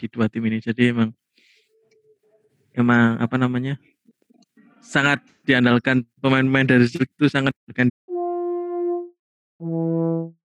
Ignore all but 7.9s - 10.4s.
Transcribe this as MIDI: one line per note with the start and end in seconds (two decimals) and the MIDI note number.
8.11 9.05 65
9.62 10.24 52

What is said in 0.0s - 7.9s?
di dua tim ini jadi emang emang apa namanya sangat diandalkan pemain-pemain dari itu sangat diandalkan